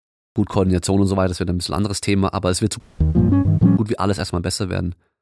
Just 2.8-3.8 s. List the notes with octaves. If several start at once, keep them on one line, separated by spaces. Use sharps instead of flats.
D#2
B1 G2 A#2 F3
G2 C#4
G2 D#3
A2 F3 G3 C#4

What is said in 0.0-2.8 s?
gut, Koordination und so weiter, das wird ein bisschen anderes Thema, aber es wird so